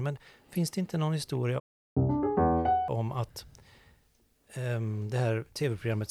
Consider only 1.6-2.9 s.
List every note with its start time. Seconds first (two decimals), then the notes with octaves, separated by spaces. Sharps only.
1.96 C2
2.09 D4
2.23 G#4
2.37 E2
2.65 F#5